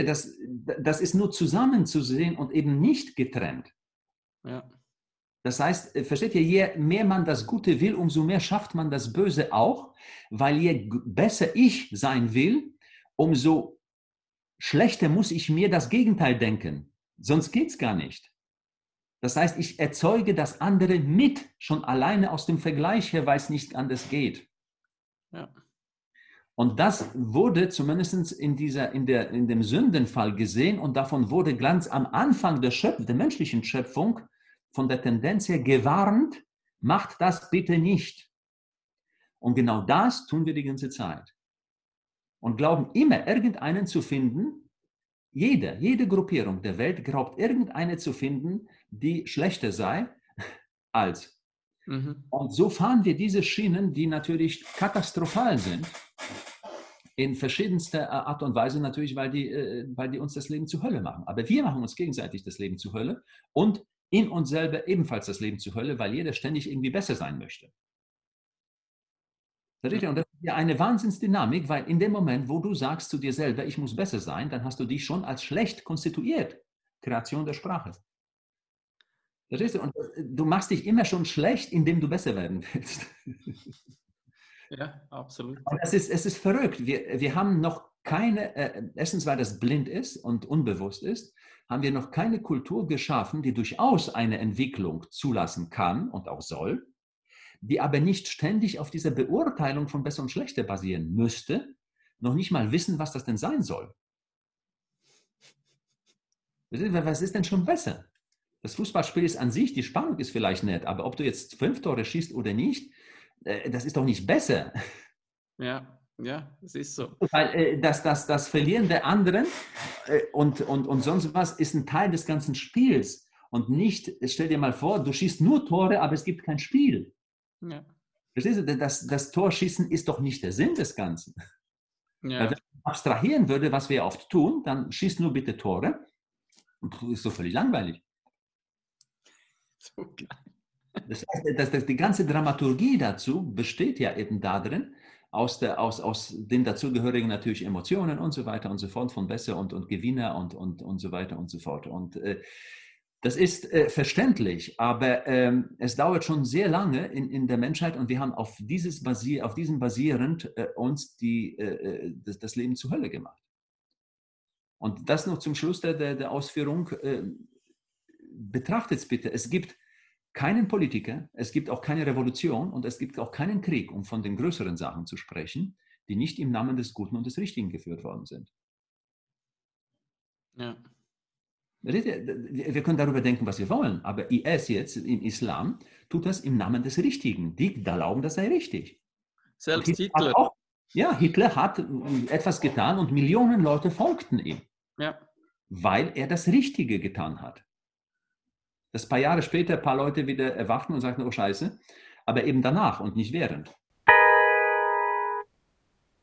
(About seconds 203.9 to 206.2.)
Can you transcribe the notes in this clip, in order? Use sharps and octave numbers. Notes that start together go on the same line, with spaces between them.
G#4 A#4 B4 D#5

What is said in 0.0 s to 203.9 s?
Das, das ist nur zusammenzusehen und eben nicht getrennt. Ja. Das heißt, versteht ihr, je mehr man das Gute will, umso mehr schafft man das Böse auch, weil je besser ich sein will, umso schlechter muss ich mir das Gegenteil denken. Sonst geht es gar nicht. Das heißt, ich erzeuge das andere mit, schon alleine aus dem Vergleich her, weil es nicht anders geht. Ja. Und das wurde zumindest in, dieser, in, der, in dem Sündenfall gesehen und davon wurde ganz am Anfang der, Schöpf der menschlichen Schöpfung von der Tendenz her gewarnt, macht das bitte nicht. Und genau das tun wir die ganze Zeit und glauben immer, irgendeinen zu finden. Jede, jede Gruppierung der Welt glaubt, irgendeine zu finden, die schlechter sei als. Mhm. Und so fahren wir diese Schienen, die natürlich katastrophal sind, in verschiedenster Art und Weise natürlich, weil die, äh, weil die uns das Leben zur Hölle machen. Aber wir machen uns gegenseitig das Leben zur Hölle und in uns selber ebenfalls das Leben zur Hölle, weil jeder ständig irgendwie besser sein möchte. Und das ist ja eine Wahnsinnsdynamik, weil in dem Moment, wo du sagst zu dir selber, ich muss besser sein, dann hast du dich schon als schlecht konstituiert. Kreation der Sprache. Verstehst du? Und äh, du machst dich immer schon schlecht, indem du besser werden willst. Ja, absolut. Und es ist, es ist verrückt. Wir, wir haben noch keine, äh, erstens, weil das blind ist und unbewusst ist, haben wir noch keine Kultur geschaffen, die durchaus eine Entwicklung zulassen kann und auch soll, die aber nicht ständig auf dieser Beurteilung von besser und schlechter basieren müsste, noch nicht mal wissen, was das denn sein soll. Was ist denn schon besser? Das Fußballspiel ist an sich, die Spannung ist vielleicht nett, aber ob du jetzt fünf Tore schießt oder nicht, äh, das ist doch nicht besser. Ja, ja, es ist so. Weil äh, das, das, das Verlieren der anderen äh, und, und, und sonst was ist ein Teil des ganzen Spiels. Und nicht, stell dir mal vor, du schießt nur Tore, aber es gibt kein Spiel. Ja. Verstehst du, das, das Torschießen ist doch nicht der Sinn des Ganzen. Ja. Weil wenn man abstrahieren würde, was wir oft tun, dann schießt nur bitte Tore. Und ist so völlig langweilig. So geil. Das heißt, dass, dass die ganze Dramaturgie dazu besteht ja eben darin, aus, der, aus, aus den dazugehörigen natürlich Emotionen und so weiter und so fort, von Besser und, und Gewinner und, und, und so weiter und so fort. Und äh, das ist äh, verständlich, aber ähm, es dauert schon sehr lange in, in der Menschheit und wir haben auf, dieses basier, auf diesem basierend äh, uns die, äh, äh, das, das, Leben zur Hölle gemacht. Und das noch zum Schluss der, der, der Ausführung. Äh, betrachtet es bitte, es gibt keinen Politiker, es gibt auch keine Revolution und es gibt auch keinen Krieg, um von den größeren Sachen zu sprechen, die nicht im Namen des Guten und des Richtigen geführt worden sind. Ja. Wir können darüber denken, was wir wollen, aber IS jetzt im Islam tut das im Namen des Richtigen. Die glauben, das sei richtig. Selbst Hitler. Hitler. Auch, ja, Hitler hat etwas getan und Millionen Leute folgten ihm. Ja. Weil er das Richtige getan hat dass ein paar Jahre später ein paar Leute wieder erwachten und sagten, oh Scheiße, aber eben danach und nicht während.